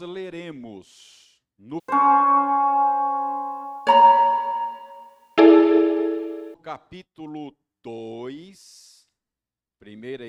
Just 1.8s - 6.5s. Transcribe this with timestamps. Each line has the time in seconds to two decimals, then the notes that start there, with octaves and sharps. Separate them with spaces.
1.88 C#4 C5
3.87 C#5 A#5 B5
5.38 E4 G#4 A4 D5